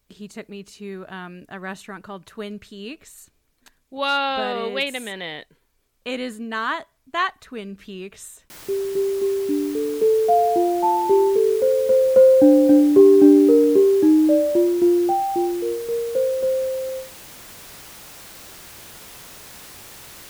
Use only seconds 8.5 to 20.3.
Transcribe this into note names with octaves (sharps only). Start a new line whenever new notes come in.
G4
G4
G4
D4
A4
A4
F5
F4
A5
G4
A4
C5
C5
C5
D4
D4
G4
D4
A#4
G4
D#4
D5
F4
F4
G5
F4
A#4
A#4
C5
C5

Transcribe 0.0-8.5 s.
he took me to um, a restaurant called Twin Peaks. Whoa, wait a minute. It is not that Twin Peaks.